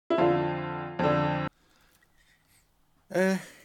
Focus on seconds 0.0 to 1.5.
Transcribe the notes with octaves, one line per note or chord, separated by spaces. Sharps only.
E4
F2 D3 F4
F2 D3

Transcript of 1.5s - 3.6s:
Ee,